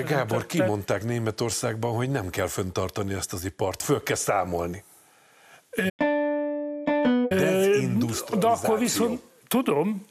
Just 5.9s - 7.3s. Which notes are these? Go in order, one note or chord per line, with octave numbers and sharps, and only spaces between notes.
D4
D4
B3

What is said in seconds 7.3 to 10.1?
De akkor viszont tudom